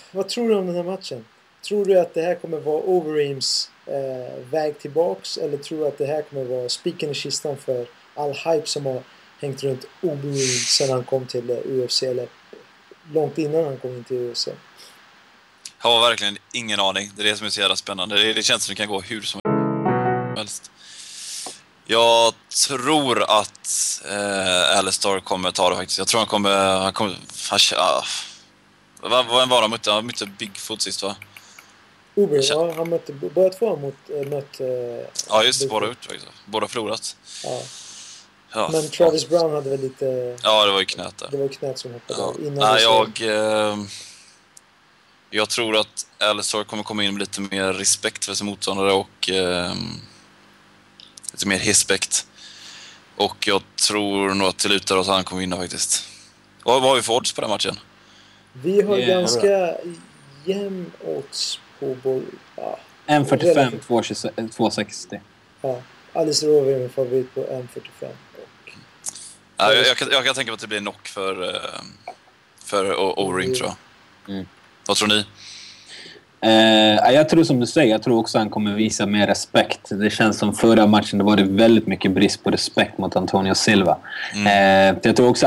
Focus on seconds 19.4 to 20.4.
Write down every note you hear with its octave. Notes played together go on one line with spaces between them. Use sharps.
C#3 E3 G#3 A4
B2 F#3 F#4
F#4